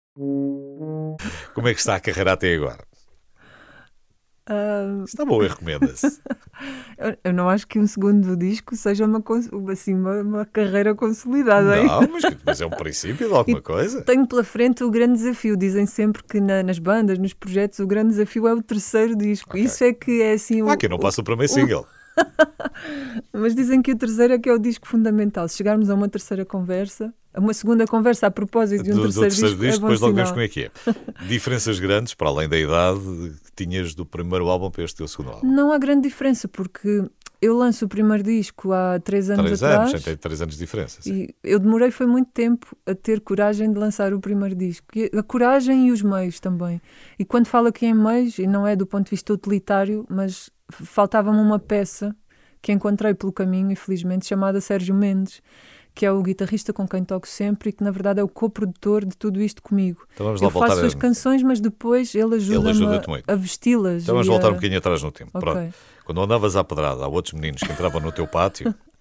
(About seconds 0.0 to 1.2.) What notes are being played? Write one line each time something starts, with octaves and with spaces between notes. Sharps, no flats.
C#3
D#3